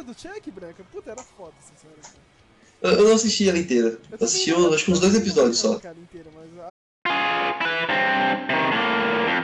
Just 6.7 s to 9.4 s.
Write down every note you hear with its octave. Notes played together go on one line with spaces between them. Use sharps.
F4 G#4
E4 B4
G2 C4
C3 D#3
A2 A#3
F2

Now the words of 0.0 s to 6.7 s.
do Chuck, Branca? Puta, era foda essa série, cara. Eu, eu não assisti ela inteira. Eu assisti eu, acho que uns dois episódios só. Cara, inteira, mas